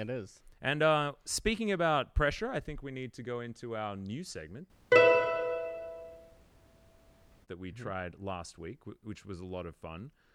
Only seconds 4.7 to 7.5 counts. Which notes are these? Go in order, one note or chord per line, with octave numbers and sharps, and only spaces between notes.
B4 E5